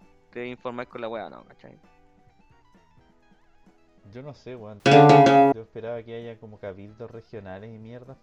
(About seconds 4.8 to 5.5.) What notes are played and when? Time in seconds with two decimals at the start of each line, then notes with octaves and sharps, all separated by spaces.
4.86 C#3
4.91 D3
5.09 C#3
5.26 C#3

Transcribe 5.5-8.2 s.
Yo esperaba que haya como cabildos regionales y mierdas.